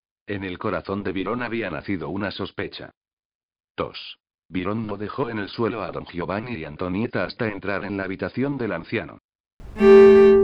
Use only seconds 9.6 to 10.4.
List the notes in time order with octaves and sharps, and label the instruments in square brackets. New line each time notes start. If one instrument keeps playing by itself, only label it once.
[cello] A3 G4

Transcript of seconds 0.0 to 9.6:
En el corazón de Virón había nacido una sospecha. 2. Virón no dejó en el suelo a don Giovanni y Antonieta hasta entrar en la habitación del anciano.